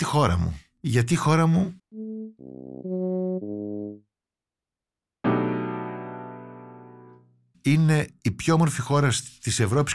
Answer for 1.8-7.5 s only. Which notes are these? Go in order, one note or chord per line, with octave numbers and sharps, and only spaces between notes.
A3
C2
F#3
G#2
B2 F#3 A3 D4 D#4 G4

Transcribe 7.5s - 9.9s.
είναι η πιο όμορφη χώρα της Ευρώπης